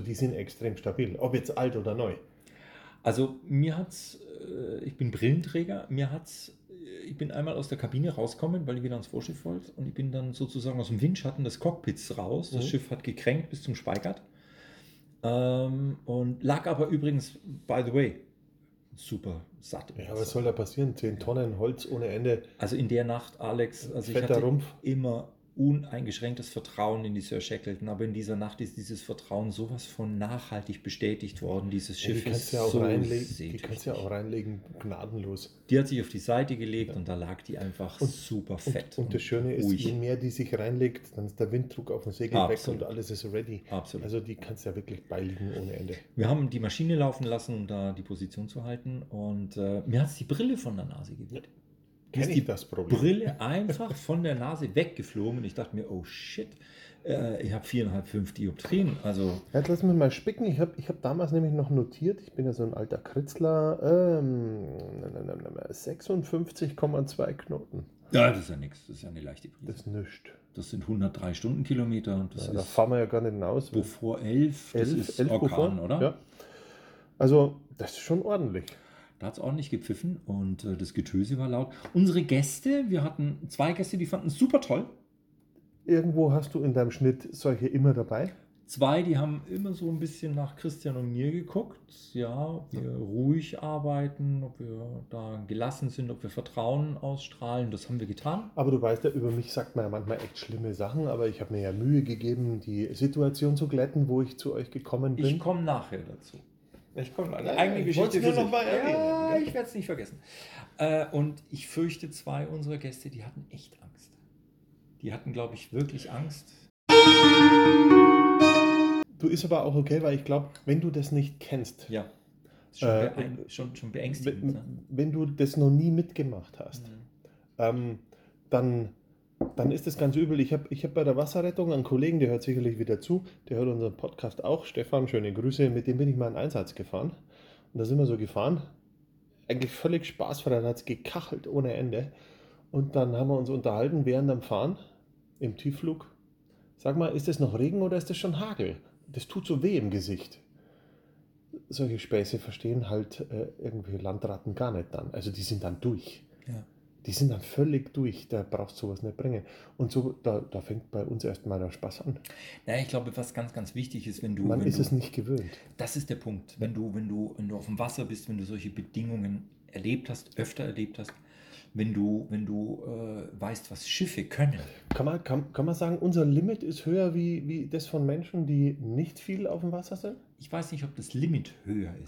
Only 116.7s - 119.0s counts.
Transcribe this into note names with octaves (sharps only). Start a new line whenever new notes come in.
D#4 A#4
D#4
D4
D4
D#4
F#4
D#4 D#5